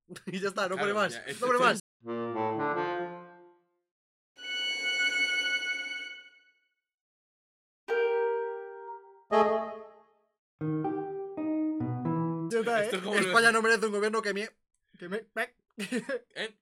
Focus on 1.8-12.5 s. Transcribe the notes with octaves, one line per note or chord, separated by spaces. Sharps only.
A#2
A2
D3
F3
F#6 C#7
G4 A#4
A3 G#4 D#5
D#3
G4
D#4
B2
E3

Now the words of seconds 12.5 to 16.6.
Ya está, ¿eh? Esto es como lo- España no merece un gobierno que mie... Que me... ¿Eh?